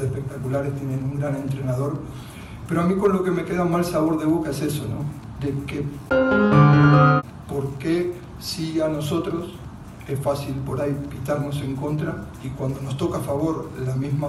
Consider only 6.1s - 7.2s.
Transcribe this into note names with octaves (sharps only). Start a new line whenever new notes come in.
C4 F6
G#3
D3 D6
D3
F6
C4 D#6